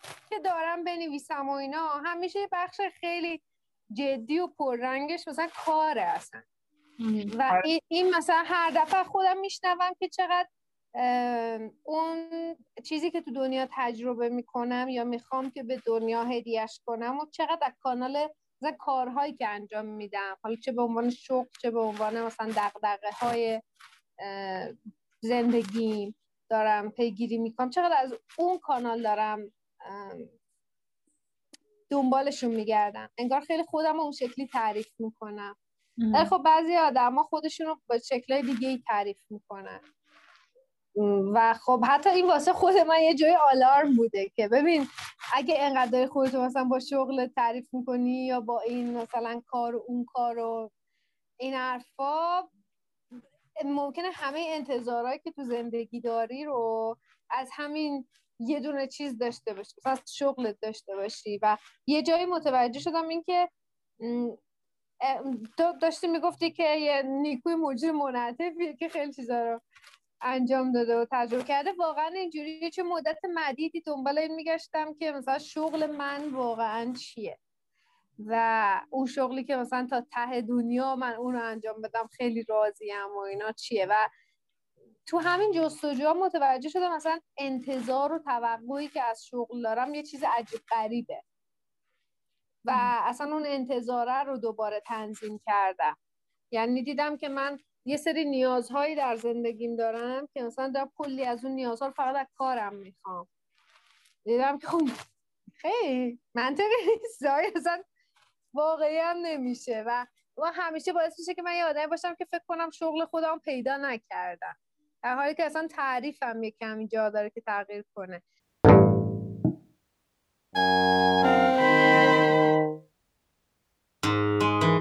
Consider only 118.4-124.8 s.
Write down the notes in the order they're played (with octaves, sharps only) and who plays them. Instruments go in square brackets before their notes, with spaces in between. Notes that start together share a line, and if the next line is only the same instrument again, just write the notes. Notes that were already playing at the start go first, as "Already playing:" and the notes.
[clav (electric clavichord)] A1 G2
[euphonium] F#2 [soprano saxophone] G#5
[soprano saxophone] C4 [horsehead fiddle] F5
[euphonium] D#3 [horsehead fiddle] C5 B5
[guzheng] G#2
G#3
E3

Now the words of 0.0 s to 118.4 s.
که دارم بنویسم و اینا همیشه بخش خیلی جدی و پررنگش مثلا کاره اصلا. و. این مثلا هر دفعه خودم میشنوم که چقدر اون چیزی که تو دنیا تجربه می‌کنم یا می‌خوام که به دنیا هدیهش کنم و چقدر از کانال مثلا کارهایی که انجام میدم. حالا چه به عنوان شغل چه به عنوان مثلا دقدقه های زندگی دارم پیگیری می‌کنم. چقدر از اون کانال دارم دنبالشون میگردم. انگار خیلی خودم اون شکلی تعریف می‌کنم. خب بعضی آدم ها خودشون رو با شکلهای دیگه ای تعریف می‌کنن. و خب حتی این واسه خود من یه جای آلارم بوده که ببین اگه انقدر خودتو مثلا با شغل تعریف می‌کنی یا با این مثلا کار و اون کار و این حرفا ممکنه همه انتظارهایی که تو زندگی داری رو از همین یه دونه چیز داشته باشی از شغلت داشته باشی و یه جایی متوجه شدم این که تو داشتی می‌گفتی که یه نیکوی موجود منعطفیه که خیلی چیزا رو انجام داده و تجربه کرده. واقعا اینجوری چه مدت مدیدی دنبال این میگشتم که مثلا شغل من واقعا چیه؟ و اون شغلی که مثلا تا ته دنیا من اون رو انجام بدم خیلی راضیم و اینا چیه. و تو همین جستجوها متوجه شدم مثلا انتظار و توقعی که از شغل دارم یه چیز عجیب غریبه. و اصلا اون انتظاره رو دوباره تنظیم کردم. یعنی دیدم که من یه سری نیازهایی در زندگیم دارم که مثلا دارم کلی از اون نیازها رو فقط از کارم می‌خوام. دیدم که خب خیلی منطقی نیست. اصلا واقعی هم نمیشه و و همیشه باعث میشه که من یه آدمی باشم که فکر کنم شغل خودم پیدا نکردم. در حالی که اصلا تعریفم یه کمی جا داره که تغییر کنه.